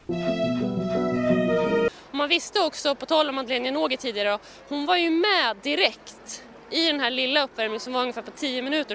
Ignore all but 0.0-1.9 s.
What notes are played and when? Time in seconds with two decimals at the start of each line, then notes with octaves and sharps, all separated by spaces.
0.09 F3 E5
0.26 A3 C4
0.43 B2
0.60 G3 B3
0.77 F#3 E5
0.95 B3 D4 F#4
1.11 B2 D#5
1.29 F#3 A#3
1.46 F3 A#4
1.63 G#3 C#4 E4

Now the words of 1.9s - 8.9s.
Och man visste också, på tal om Madeleine Janogy tidigare, hon var ju med direkt i den här lilla uppvärmningen som var ungefär på 10 minuter.